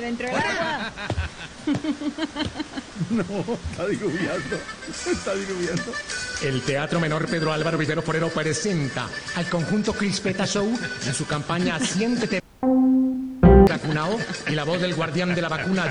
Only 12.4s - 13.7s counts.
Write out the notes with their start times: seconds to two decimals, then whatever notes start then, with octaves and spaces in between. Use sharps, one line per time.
12.63 C4
13.43 B1 F3 G3